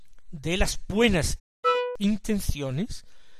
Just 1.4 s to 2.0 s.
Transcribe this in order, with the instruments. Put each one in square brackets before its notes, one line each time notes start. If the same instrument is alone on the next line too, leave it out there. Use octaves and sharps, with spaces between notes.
[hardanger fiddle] B4 [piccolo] E6